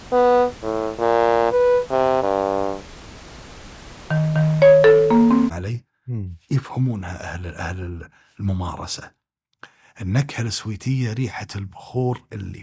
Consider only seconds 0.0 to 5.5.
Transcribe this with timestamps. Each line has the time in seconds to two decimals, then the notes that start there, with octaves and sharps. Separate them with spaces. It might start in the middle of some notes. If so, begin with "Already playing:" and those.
0.13 B3
0.63 A2
0.99 A#2
1.52 B4
1.91 C3
2.23 G2
4.11 D#3
4.35 D#3
4.62 C#5
4.84 A4
5.11 A#3
5.31 C4